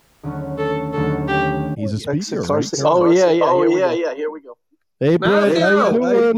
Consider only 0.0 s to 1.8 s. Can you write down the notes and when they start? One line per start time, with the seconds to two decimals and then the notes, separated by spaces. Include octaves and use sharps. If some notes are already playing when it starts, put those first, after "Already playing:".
0.23 D#2 D3 F#3 A3 C#4
0.58 A4
0.93 D#2 D3 F#3 A3 C#4 A4
1.28 G4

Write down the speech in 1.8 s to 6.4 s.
He's a speaker. Exit right Carson- Oh yeah, yeah. Oh, here we yeah, go. yeah, here we go. Hey, Brent, how you Matthew!